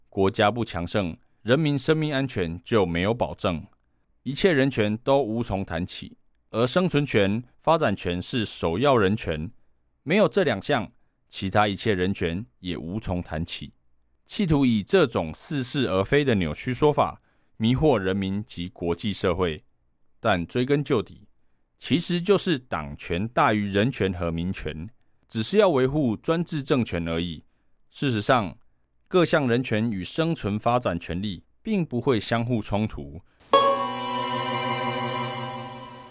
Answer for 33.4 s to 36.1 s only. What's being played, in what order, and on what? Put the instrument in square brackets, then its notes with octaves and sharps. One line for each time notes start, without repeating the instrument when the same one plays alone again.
[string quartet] B2 C4 B5 [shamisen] C#5